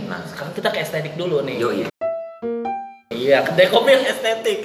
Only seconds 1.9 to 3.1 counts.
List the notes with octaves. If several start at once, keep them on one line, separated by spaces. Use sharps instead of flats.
E5
A#3
G5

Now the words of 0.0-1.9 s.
Nah, sekarang kita ke estetik dulu nih. Yo, iya.